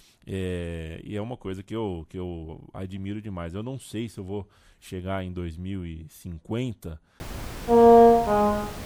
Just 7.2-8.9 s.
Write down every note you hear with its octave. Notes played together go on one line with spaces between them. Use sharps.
A#3
G#3